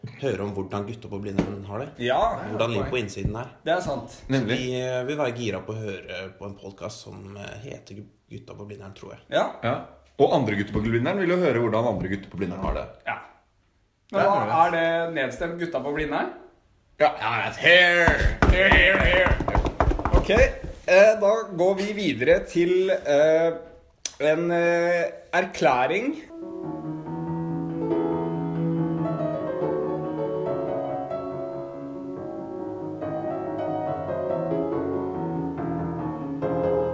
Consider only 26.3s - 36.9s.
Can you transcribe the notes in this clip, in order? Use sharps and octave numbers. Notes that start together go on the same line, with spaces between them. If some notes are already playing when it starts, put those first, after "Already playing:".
Already playing: E4
F#3
D#2
D#3
E2
E2
C#3
E3
A4
E2 E4 G#4
E2
C#3
E3
D#2
D#2
E5
D#3 D#5
C#5
F#3
C5
D#2 F#4 A4
D#2
A4 C#5
D#3
A4 C#5
F#3
C#2 C#5 E5
C#2 D#5 F#5
F#5
C#3 C#5 E5
F#3 C#5 E5
C#2
C#2
C#3
F#3
A1
F#3
G#2
D#3
A1 D#5 F#5
F#3
C#5 E5
G#2
D#5 F#5
D#3
F#1 C#5 E5
F#3 C5 D#5
E2 C#5 E5
C#3 E4 G#4
F#1 F#4 A4
F#3
E2
C#3
E1
E1
D#2
C#3
E1 G#4 C5
E1 G#4 C5